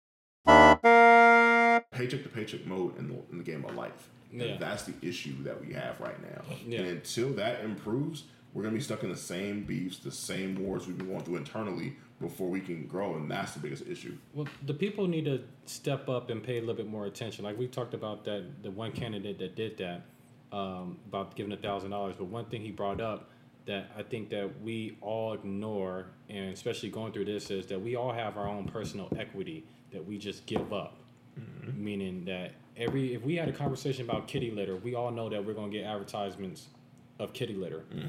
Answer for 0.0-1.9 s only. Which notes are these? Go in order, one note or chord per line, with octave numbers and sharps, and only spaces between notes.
D#2 D#3 D4 E5 B5
A#3 A#4 F5